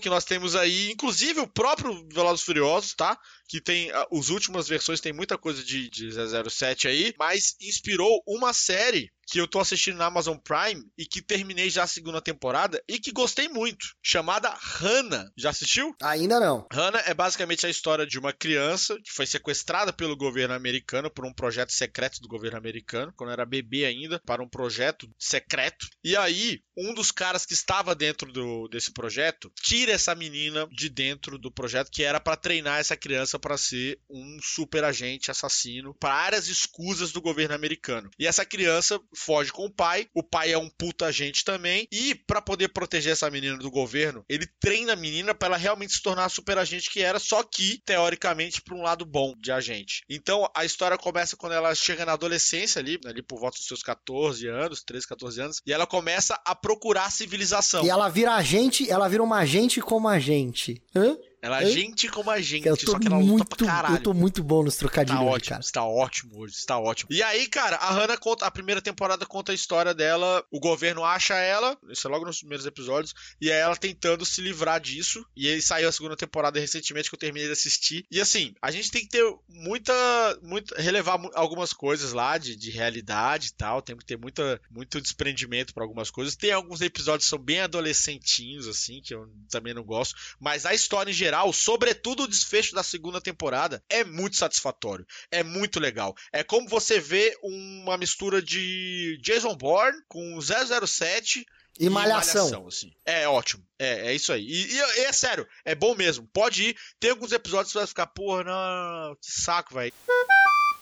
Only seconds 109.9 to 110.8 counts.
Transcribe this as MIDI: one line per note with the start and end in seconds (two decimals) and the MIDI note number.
110.09 110.22 71
110.30 110.45 79
110.46 110.70 86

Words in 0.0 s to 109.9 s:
que nós temos aí, inclusive o próprio Velozes Furiosos, tá? Que tem ah, as últimas versões tem muita coisa de, de 007 aí, mas inspirou uma série que eu tô assistindo na Amazon Prime e que terminei já a segunda temporada e que gostei muito, chamada Hannah. Já assistiu? Ainda não. Hannah é basicamente a história de uma criança que foi sequestrada pelo governo americano por um projeto secreto do governo americano, quando era bebê ainda, para um projeto secreto. E aí um dos caras que estava dentro do, desse projeto tira essa menina de dentro do projeto que era para treinar essa criança para ser um super agente assassino para áreas escusas do governo americano. E essa criança foge com o pai, o pai é um puta agente também e para poder proteger essa menina do governo, ele treina a menina para ela realmente se tornar a super agente que era, só que teoricamente para um lado bom de agente. Então a história começa quando ela chega na adolescência ali, ali por volta dos seus 14 anos, 13, 14 anos, e ela começa a procurar civilização. E ela vira agente, ela vira uma agente como agente. Hã? Ela é gente como a gente, eu tô só que ela muito, luta pra caralho. Eu tô muito bom nos trocadilhos, Tá ótimo, cara. está ótimo hoje, está ótimo. E aí, cara, a Hannah conta, a primeira temporada conta a história dela, o governo acha ela, isso é logo nos primeiros episódios, e é ela tentando se livrar disso, e aí saiu a segunda temporada recentemente que eu terminei de assistir. E assim, a gente tem que ter muita, muita relevar algumas coisas lá de, de realidade e tal, tem que ter muita, muito desprendimento pra algumas coisas. Tem alguns episódios que são bem adolescentinhos, assim, que eu também não gosto, mas a história em geral, sobretudo o desfecho da segunda temporada, é muito satisfatório. É muito legal. É como você vê uma mistura de Jason Bourne com 007 E Malhação. assim. É ótimo. É, é isso aí. E, e- e é sério, é bom mesmo. Pode ir. Tem alguns episódios que você vai ficar, porra, não, que saco, velho.